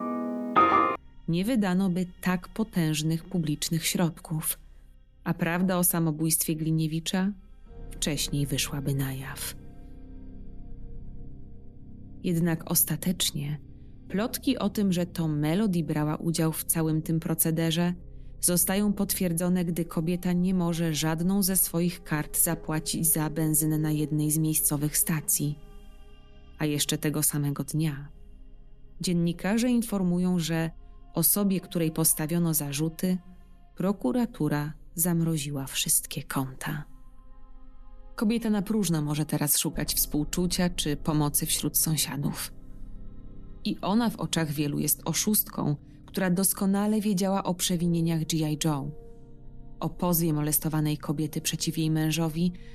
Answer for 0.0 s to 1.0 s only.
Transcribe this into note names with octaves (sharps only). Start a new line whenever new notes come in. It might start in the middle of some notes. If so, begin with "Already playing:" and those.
Already playing: G#3 B3 D#4 D6
C4 F4 A#4 D#6
D6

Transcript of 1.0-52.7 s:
nie wydano by tak potężnych publicznych środków, a prawda o samobójstwie Gliniewicza wcześniej wyszłaby na jaw. Jednak ostatecznie plotki o tym, że to Melody brała udział w całym tym procederze, zostają potwierdzone, gdy kobieta nie może żadną ze swoich kart zapłacić za benzynę na jednej z miejscowych stacji. A jeszcze tego samego dnia dziennikarze informują, że osobie, której postawiono zarzuty, prokuratura zamroziła wszystkie konta. Kobieta na próżno może teraz szukać współczucia czy pomocy wśród sąsiadów. I ona w oczach wielu jest oszustką, która doskonale wiedziała o przewinieniach G.I. Joe, o pozwie molestowanej kobiety przeciw jej mężowi,